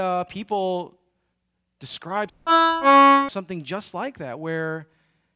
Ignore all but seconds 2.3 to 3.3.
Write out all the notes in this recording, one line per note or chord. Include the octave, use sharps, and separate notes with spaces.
E4
C#4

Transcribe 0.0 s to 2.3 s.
uh, people describe